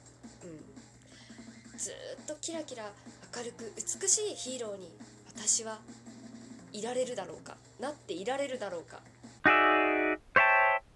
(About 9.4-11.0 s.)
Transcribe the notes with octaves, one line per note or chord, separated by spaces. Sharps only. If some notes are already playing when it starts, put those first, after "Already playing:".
D#4 F#4 G#4 D5 E5
C5 C#5 E5 G5 A5